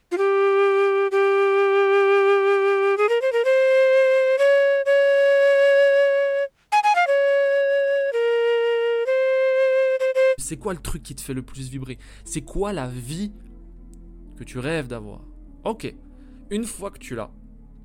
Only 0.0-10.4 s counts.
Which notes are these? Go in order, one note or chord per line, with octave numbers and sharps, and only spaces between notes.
F4
G4
G4
G#4
A#4
C5
A#4
C5
C#5
C#5
G#5
G#5
F5
C#5
A#4
C5
C5
C5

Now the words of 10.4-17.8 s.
C'est quoi le truc qui te fait le plus vibrer? C'est quoi la vie que tu rêves d'avoir? Ok, une fois que tu l'as,